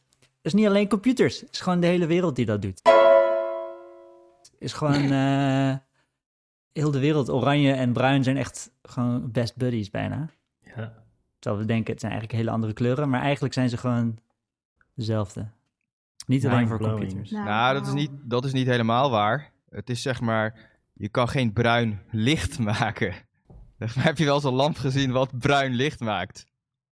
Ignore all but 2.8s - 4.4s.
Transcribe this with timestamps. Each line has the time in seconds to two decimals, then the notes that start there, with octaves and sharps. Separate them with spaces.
2.86 F4 C#5 E5 B5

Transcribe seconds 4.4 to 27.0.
Het is gewoon eh, heel de wereld. Oranje en bruin zijn echt gewoon best buddies bijna. Ja. Terwijl we denken, het zijn eigenlijk hele andere kleuren, maar eigenlijk zijn ze gewoon dezelfde. Niet alleen voor computers. Nou, dat is, wauw. niet, dat is niet helemaal waar. Het is zeg maar, je kan geen bruin licht maken. Heb je wel eens een lamp gezien wat bruin licht maakt.